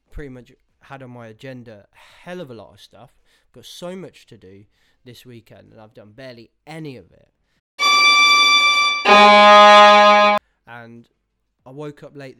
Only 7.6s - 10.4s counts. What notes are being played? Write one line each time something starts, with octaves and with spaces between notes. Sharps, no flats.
D6
G#3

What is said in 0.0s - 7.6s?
pretty much had on my agenda a hell of a lot of stuff. Got so much to do this weekend and i've done barely any of it.